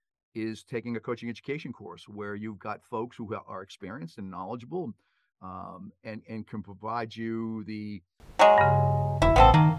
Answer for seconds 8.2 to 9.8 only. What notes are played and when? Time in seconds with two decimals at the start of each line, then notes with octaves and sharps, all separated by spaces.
8.39 F#3 G#3
8.58 G2 C#3
9.22 E1 E4
9.36 A1 B3 C4 A4
9.54 D#3 A#3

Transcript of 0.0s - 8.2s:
is taking a coaching education course where you've got folks who are experienced and knowledgeable um, and and can provide you the